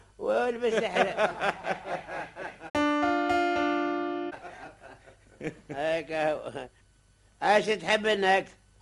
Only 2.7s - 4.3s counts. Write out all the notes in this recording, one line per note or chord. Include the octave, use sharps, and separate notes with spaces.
D4
F4
F4
D4